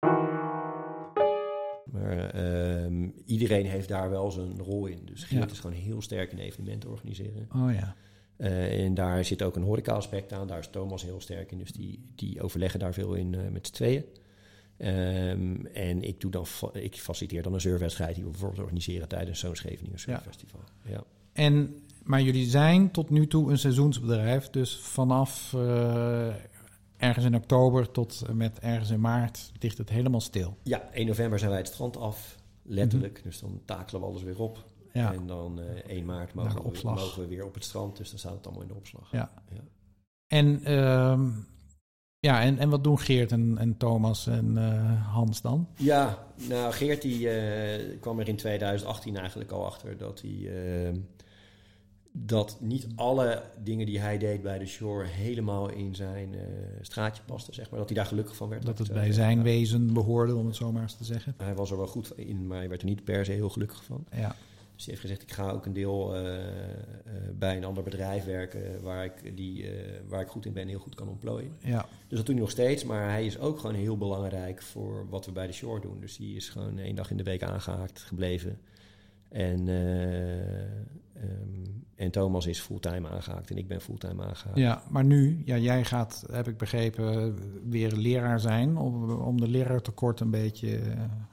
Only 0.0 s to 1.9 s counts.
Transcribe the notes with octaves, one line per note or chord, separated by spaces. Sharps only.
D#3 E3 F#4
G#4 D5